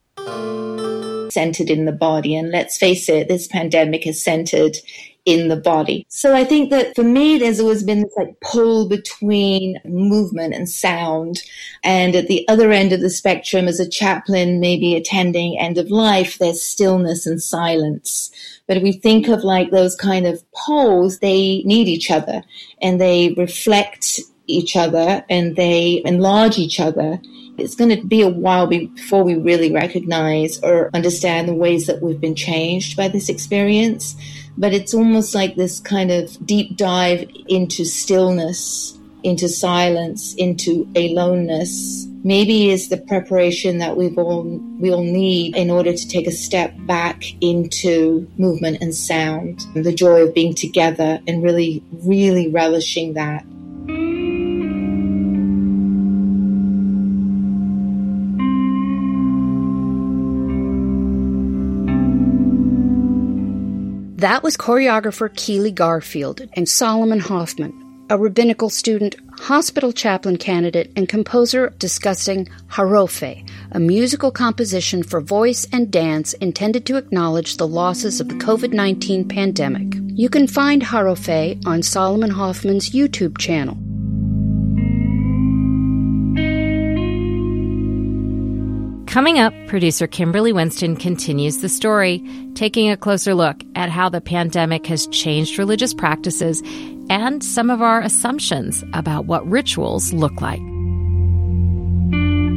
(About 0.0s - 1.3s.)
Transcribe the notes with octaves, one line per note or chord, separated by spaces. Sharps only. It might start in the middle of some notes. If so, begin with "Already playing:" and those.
G4
A#2 A3 F4
A4
G4
A4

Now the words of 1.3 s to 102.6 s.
centered in the body. And let's face it, this pandemic is centered in the body. So I think that for me, there's always been this like pull between movement and sound. And at the other end of the spectrum, as a chaplain, maybe attending end of life, there's stillness and silence. But if we think of like those kind of poles, they need each other and they reflect each other and they enlarge each other. It's going to be a while before we really recognize or understand the ways that we've been changed by this experience but it's almost like this kind of deep dive into stillness, into silence, into aloneness. Maybe is the preparation that we've all we all need in order to take a step back into movement and sound, the joy of being together and really, really relishing that. That was choreographer Keeley Garfield and Solomon Hoffman, a rabbinical student, hospital chaplain candidate, and composer discussing Harofe, a musical composition for voice and dance intended to acknowledge the losses of the COVID 19 pandemic. You can find Harofe on Solomon Hoffman's YouTube channel. Coming up, producer Kimberly Winston continues the story, taking a closer look at how the pandemic has changed religious practices and some of our assumptions about what rituals look like.